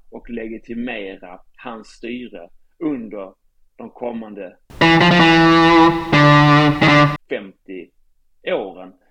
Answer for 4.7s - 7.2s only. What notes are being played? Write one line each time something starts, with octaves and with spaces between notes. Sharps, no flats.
E3
F3
F3
E3
D3
D#3
D3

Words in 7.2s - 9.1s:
50 åren.